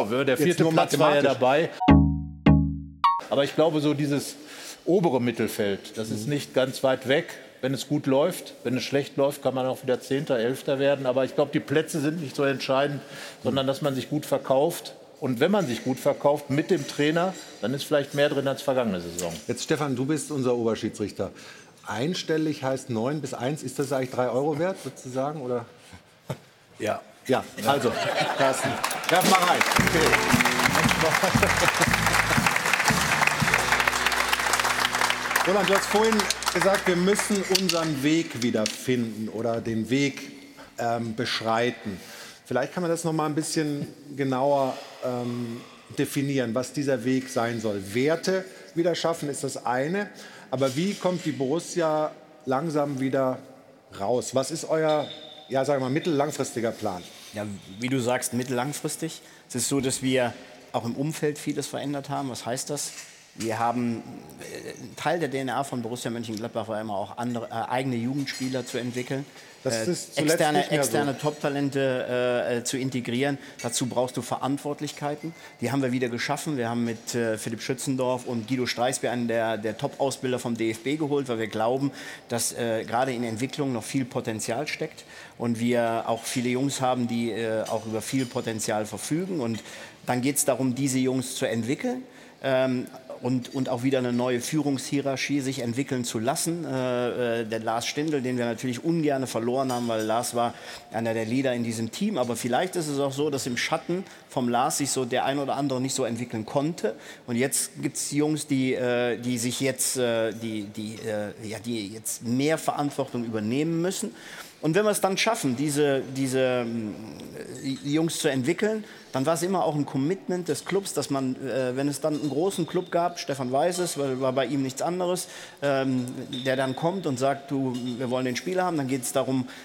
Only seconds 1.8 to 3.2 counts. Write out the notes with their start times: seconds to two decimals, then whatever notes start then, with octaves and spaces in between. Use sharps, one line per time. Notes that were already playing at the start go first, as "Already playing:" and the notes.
Already playing: F#5 A#5
1.88 D#2 D#3 G#3 C#4
2.46 D#2 D#3 G#3 C#4
3.04 A#5 C#6